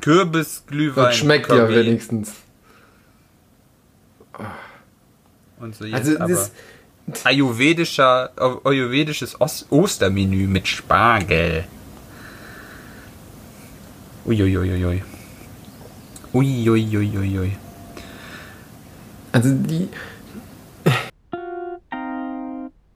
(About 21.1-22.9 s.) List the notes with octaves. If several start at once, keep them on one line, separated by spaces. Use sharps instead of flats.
F4 F#4
C4 D#4 F5 G5 A#5